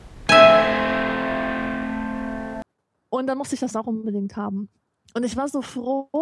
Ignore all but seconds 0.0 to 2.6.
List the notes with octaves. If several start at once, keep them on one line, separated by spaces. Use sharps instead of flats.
A3 C4 E5 G#5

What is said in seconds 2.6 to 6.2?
Und dann musste ich das auch unbedingt haben. Und ich war so froh.